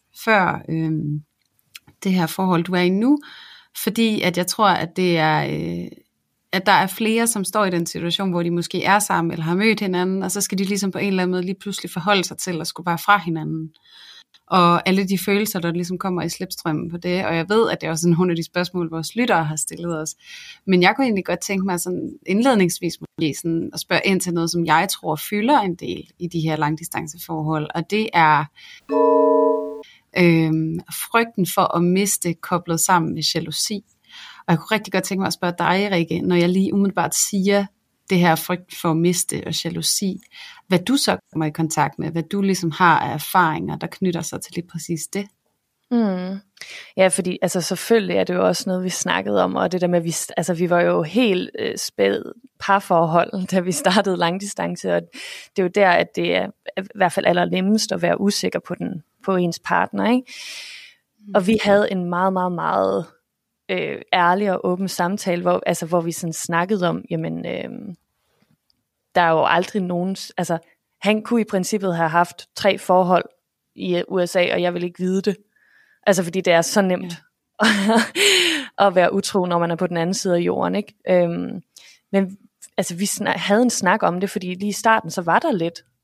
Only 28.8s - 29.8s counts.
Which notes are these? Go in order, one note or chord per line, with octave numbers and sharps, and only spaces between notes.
C#4 A4 A#4 D#5 A5 B5